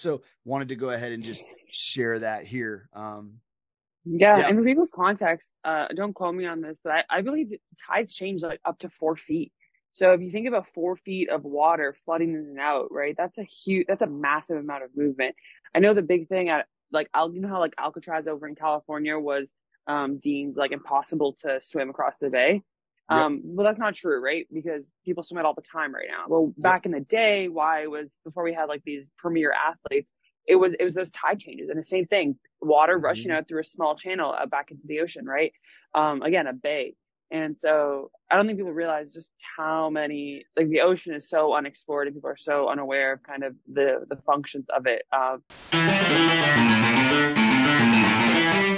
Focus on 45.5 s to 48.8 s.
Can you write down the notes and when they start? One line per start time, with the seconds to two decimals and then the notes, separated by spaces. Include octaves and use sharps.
45.73 E3
45.88 G3
46.01 F3
46.10 D3
46.15 E3
46.29 E3
46.42 D3
46.56 A#2
46.69 A2
46.83 A#2
46.97 C3
47.10 D3
47.38 A2
47.52 C3
47.65 D3
47.79 A#2
47.93 A2
48.01 G2
48.06 A2
48.20 A#2
48.27 F3
48.34 E3
48.52 G3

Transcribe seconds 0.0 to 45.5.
So wanted to go ahead and just share that here. Um yeah, yeah. and for people's context uh don't quote me on this but I, I believe tides change like up to four feet. So if you think about four feet of water flooding in and out right that's a huge that's a massive amount of movement. I know the big thing at like you know how like alcatraz over in california was um deemed like impossible to swim across the bay um, yep. well, that's not true, right? Because people swim it all the time right now. Well, back yep. in the day, why it was before we had like these premier athletes, it was, it was those tide changes and the same thing, water mm-hmm. rushing out through a small channel uh, back into the ocean, right? Um, again, a bay. And so I don't think people realize just how many, like the ocean is so unexplored and people are so unaware of kind of the, the functions of it.